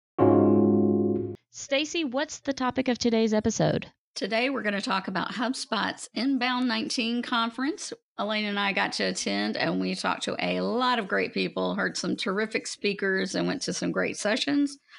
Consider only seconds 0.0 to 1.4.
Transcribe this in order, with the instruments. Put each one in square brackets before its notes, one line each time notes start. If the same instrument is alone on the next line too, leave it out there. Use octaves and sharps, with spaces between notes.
[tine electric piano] G#2 G#3 C#4 F4 F#4